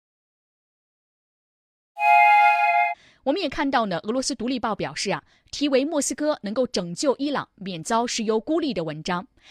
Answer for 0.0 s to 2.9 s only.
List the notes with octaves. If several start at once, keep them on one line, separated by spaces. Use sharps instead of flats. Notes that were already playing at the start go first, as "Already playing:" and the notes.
F5 G#5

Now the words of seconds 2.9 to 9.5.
我们也看到呢，俄罗斯独立报表示啊，题为“莫斯科能够拯救伊朗免遭石油孤立”的文章。